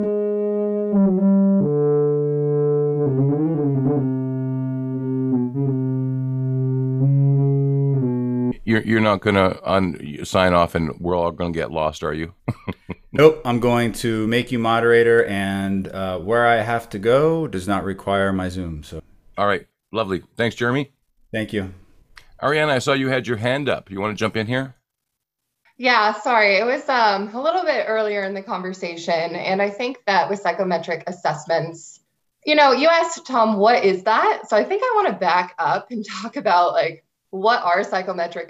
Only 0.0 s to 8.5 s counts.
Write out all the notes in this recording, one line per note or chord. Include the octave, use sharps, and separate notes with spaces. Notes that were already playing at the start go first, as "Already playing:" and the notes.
Already playing: G#3
G3
F#3
G3
D3
D3
C3
C#3
D3
D#3
E3
D3
C#3
C3
D3
C3
C3
B2
C#3
C3
C#3
C#3
C3
B2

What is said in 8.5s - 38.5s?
You're, you're not going to un- sign off and we're all going to get lost, are you? nope. I'm going to make you moderator, and uh, where I have to go does not require my Zoom. So. All right. Lovely. Thanks, Jeremy. Thank you. Ariana, I saw you had your hand up. You want to jump in here? Yeah, sorry. It was um, a little bit earlier in the conversation. And I think that with psychometric assessments, you know, you asked Tom, what is that? So I think I want to back up and talk about like, what are psychometric